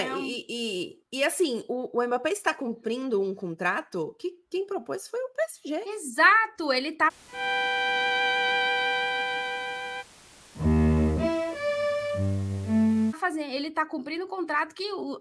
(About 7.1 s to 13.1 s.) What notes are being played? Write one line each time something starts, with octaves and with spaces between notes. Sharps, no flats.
B4 G5
D#2
E4
D5
G2
A3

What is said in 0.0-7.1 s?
é um... e, e, e, assim, o, o Mbappé está cumprindo um contrato que quem propôs foi o PSG. Exato, ele está